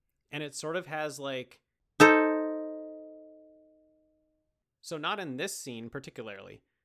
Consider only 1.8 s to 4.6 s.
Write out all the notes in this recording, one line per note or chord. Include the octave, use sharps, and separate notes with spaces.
D#4 A4 C5